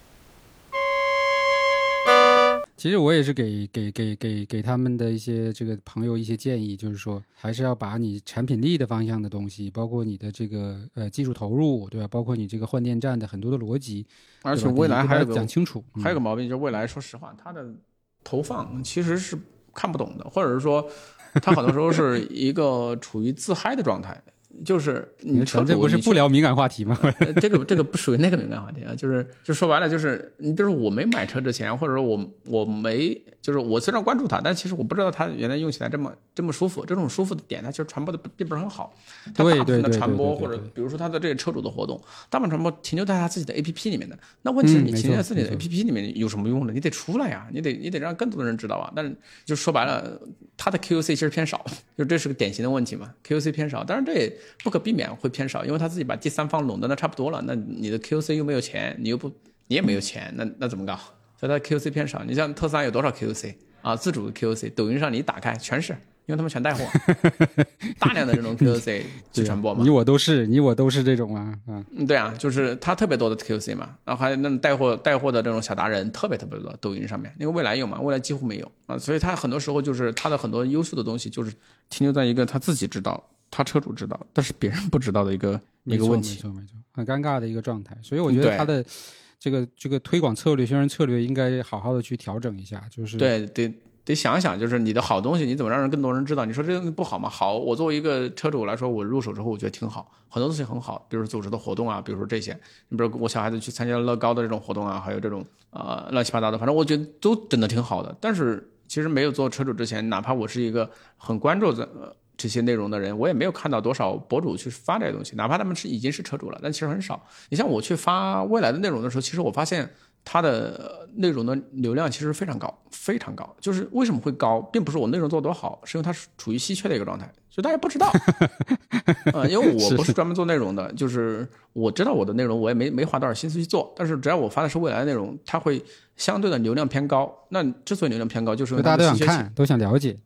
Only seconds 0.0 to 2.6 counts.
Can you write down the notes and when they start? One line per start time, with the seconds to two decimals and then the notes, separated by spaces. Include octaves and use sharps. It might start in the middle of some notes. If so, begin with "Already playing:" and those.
0.74 C#5 C6
2.07 B3 D5